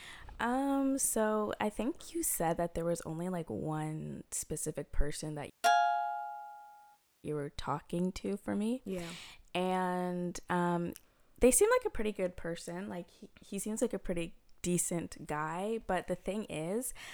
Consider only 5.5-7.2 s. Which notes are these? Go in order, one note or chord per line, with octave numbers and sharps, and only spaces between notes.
F5 G#5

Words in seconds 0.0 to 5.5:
Um, so I think you said that there was only like one specific person that